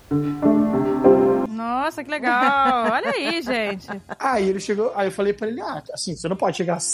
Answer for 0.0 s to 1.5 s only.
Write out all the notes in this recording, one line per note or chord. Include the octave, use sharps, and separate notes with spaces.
D3
A3 D4
C3
G3 C4 F4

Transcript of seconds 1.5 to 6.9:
Nossa, que legal. Olha aí, gente. Aí ele chegou, aí eu falei pra ele, ah, assim, você não pode chegar,